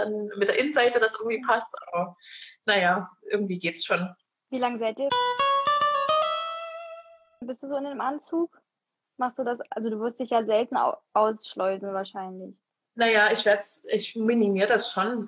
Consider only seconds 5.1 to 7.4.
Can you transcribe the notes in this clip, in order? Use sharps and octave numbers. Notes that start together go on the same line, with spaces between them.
B4
C#5
D5
D5
C#5
D#5
E5